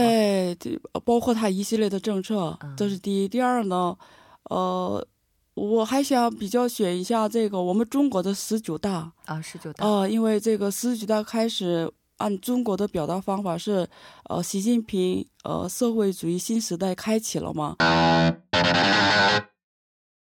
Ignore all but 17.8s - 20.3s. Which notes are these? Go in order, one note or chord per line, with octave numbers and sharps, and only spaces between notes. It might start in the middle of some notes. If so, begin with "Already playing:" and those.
Already playing: E2
F2
F2
F2
G2
G#2
G2
G#2
G2
G#2